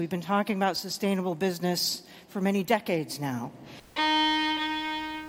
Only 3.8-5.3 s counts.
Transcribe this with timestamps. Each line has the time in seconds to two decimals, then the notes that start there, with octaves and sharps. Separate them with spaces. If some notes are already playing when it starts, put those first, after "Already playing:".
3.96 D#4
4.59 D#4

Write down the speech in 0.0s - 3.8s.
We've been talking about sustainable business for many decades now.